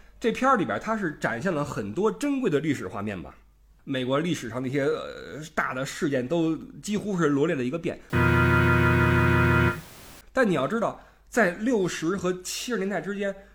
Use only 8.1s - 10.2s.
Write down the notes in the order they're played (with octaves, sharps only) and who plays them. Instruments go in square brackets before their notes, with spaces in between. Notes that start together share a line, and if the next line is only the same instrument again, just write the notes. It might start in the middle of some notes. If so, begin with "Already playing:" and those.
[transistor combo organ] F2 B2 D#3